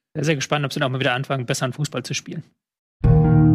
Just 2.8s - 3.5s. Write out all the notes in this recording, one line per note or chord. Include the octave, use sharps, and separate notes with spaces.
D#2 A#2
D#3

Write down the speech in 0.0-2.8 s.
sehr, sehr gespannt, ob sie dann auch mal wieder anfangen, besseren Fußball zu spielen.